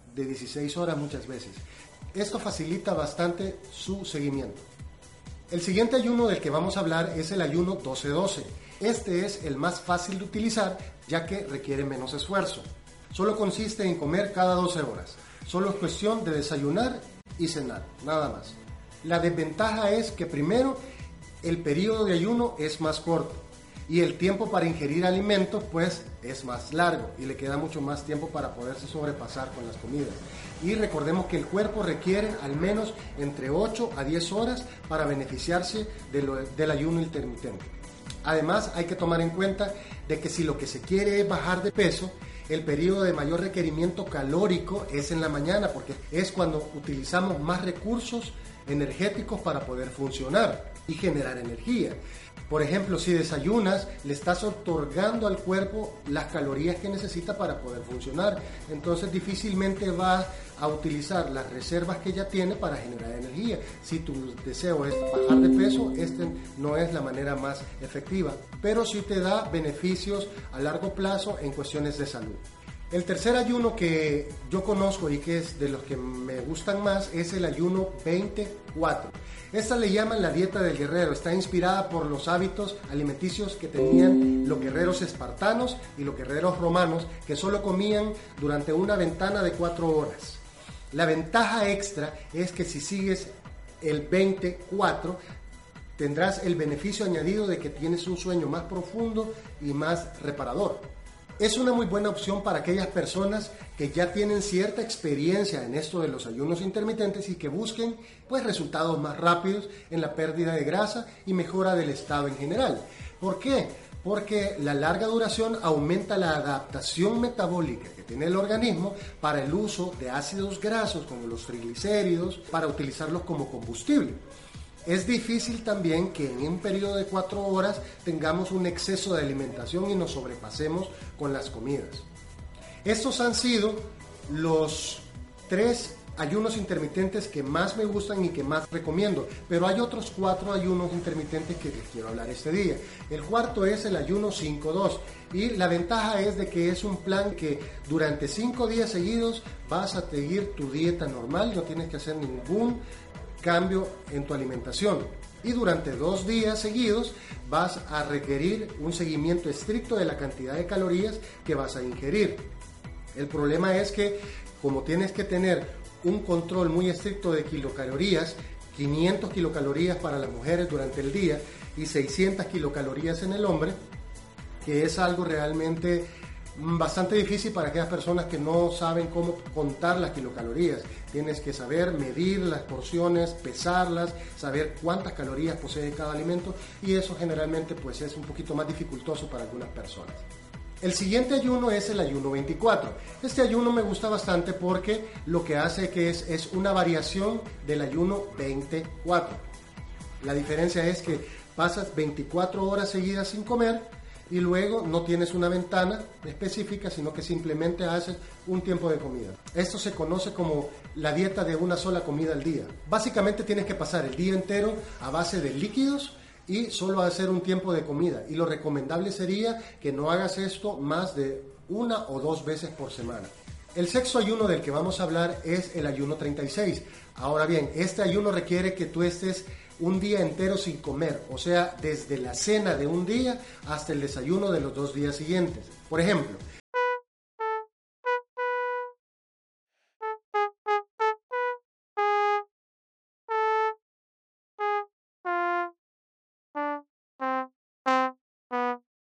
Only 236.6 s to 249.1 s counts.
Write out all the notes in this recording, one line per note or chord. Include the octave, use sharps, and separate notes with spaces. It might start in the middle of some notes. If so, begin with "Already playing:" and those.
B4
A4
B4
B4
A4
G#4
G#4
A4
B4
G#4
A4
G#4
F4
D4
C4
C4
B3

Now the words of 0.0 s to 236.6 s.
de 16 horas muchas veces. Esto facilita bastante su seguimiento. El siguiente ayuno del que vamos a hablar es el ayuno 12-12. Este es el más fácil de utilizar ya que requiere menos esfuerzo. Solo consiste en comer cada 12 horas. Solo es cuestión de desayunar y cenar, nada más. La desventaja es que primero el periodo de ayuno es más corto y el tiempo para ingerir alimentos pues es más largo y le queda mucho más tiempo para poderse sobrepasar con las comidas. Y recordemos que el cuerpo requiere al menos entre 8 a 10 horas para beneficiarse del ayuno intermitente. Además hay que tomar en cuenta de que si lo que se quiere es bajar de peso, el periodo de mayor requerimiento calórico es en la mañana porque es cuando utilizamos más recursos energéticos para poder funcionar y generar energía. Por ejemplo, si desayunas, le estás otorgando al cuerpo las calorías que necesita para poder funcionar. Entonces difícilmente va a utilizar las reservas que ya tiene para generar energía. Si tu deseo es bajar de peso, este no es la manera más efectiva, pero sí te da beneficios a largo plazo en cuestiones de salud. El tercer ayuno que yo conozco y que es de los que me gustan más es el ayuno 24. Esta le llaman la dieta del guerrero. Está inspirada por los hábitos alimenticios que tenían los guerreros espartanos y los guerreros romanos que solo comían durante una ventana de cuatro horas. La ventaja extra es que si sigues el 24 tendrás el beneficio añadido de que tienes un sueño más profundo y más reparador. Es una muy buena opción para aquellas personas que ya tienen cierta experiencia en esto de los ayunos intermitentes y que busquen pues resultados más rápidos en la pérdida de grasa y mejora del estado en general. ¿Por qué? Porque la larga duración aumenta la adaptación metabólica que tiene el organismo para el uso de ácidos grasos como los triglicéridos para utilizarlos como combustible. Es difícil también que en un periodo de cuatro horas tengamos un exceso de alimentación y nos sobrepasemos con las comidas. Estos han sido los tres ayunos intermitentes que más me gustan y que más recomiendo, pero hay otros cuatro ayunos intermitentes que les quiero hablar este día. El cuarto es el ayuno 5-2 y la ventaja es de que es un plan que durante cinco días seguidos vas a seguir tu dieta normal, no tienes que hacer ningún cambio en tu alimentación. Y durante dos días seguidos vas a requerir un seguimiento estricto de la cantidad de calorías que vas a ingerir. El problema es que como tienes que tener un control muy estricto de kilocalorías, 500 kilocalorías para las mujeres durante el día y 600 kilocalorías en el hombre, que es algo realmente bastante difícil para aquellas personas que no saben cómo contar las kilocalorías. Tienes que saber medir las porciones, pesarlas, saber cuántas calorías posee cada alimento y eso generalmente pues es un poquito más dificultoso para algunas personas. El siguiente ayuno es el ayuno 24. Este ayuno me gusta bastante porque lo que hace que es, es una variación del ayuno 24. La diferencia es que pasas 24 horas seguidas sin comer y luego no tienes una ventana específica, sino que simplemente haces un tiempo de comida. Esto se conoce como la dieta de una sola comida al día. Básicamente tienes que pasar el día entero a base de líquidos y solo hacer un tiempo de comida. Y lo recomendable sería que no hagas esto más de una o dos veces por semana. El sexto ayuno del que vamos a hablar es el ayuno 36. Ahora bien, este ayuno requiere que tú estés un día entero sin comer, o sea, desde la cena de un día hasta el desayuno de los dos días siguientes. Por ejemplo,